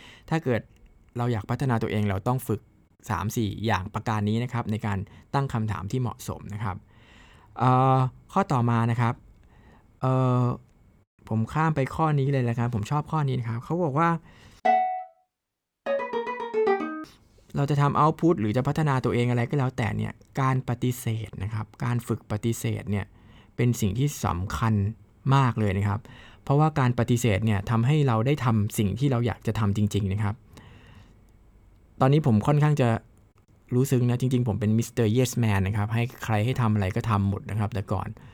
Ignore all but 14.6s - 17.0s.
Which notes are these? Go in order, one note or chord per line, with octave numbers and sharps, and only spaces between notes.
E5 F#5
C#5 D#5
B4
A#4
B4
A#4
A4
G4
D#4